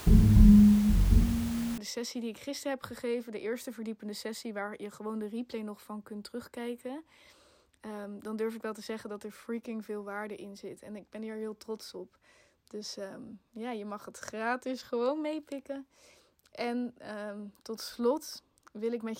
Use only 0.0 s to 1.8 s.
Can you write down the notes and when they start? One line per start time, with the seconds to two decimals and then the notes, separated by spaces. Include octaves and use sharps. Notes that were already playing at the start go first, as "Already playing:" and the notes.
0.06 D2 G#2
0.36 G#3
0.89 F#1
1.11 E3 A#3